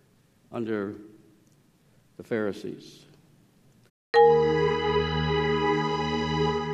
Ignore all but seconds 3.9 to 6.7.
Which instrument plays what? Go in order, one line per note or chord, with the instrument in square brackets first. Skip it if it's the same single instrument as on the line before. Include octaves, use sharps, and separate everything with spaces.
[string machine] D#2 G#4 B5 [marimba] A#4 G#5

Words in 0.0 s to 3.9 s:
under the Pharisees.